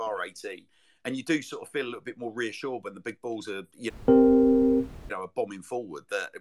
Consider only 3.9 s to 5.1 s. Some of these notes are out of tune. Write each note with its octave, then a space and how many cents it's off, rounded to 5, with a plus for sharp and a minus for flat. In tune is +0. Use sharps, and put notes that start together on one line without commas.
C4 +0 G4 +0 A#4 +0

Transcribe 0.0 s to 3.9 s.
our eighteen, and you do sort of feel a little bit more reassured when the big balls are, you